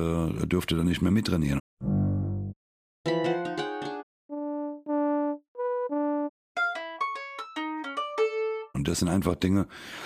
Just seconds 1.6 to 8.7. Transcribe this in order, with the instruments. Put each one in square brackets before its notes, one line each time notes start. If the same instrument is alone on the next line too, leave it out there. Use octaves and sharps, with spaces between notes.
[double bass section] G1
[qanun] E3 F3 B5
F3 C5 F#5
D#4
G#4 C#5 F#5 G5
D4 G#4
[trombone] D4
D4
B4
D4
[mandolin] F5
E4
C#6
C#5
E6
D#4
C#4
D5
A4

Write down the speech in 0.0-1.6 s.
er durfte dann nicht mehr mittrainieren.